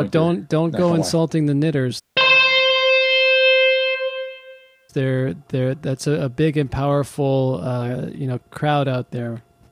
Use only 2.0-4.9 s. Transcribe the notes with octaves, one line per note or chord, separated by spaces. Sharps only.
C5 C6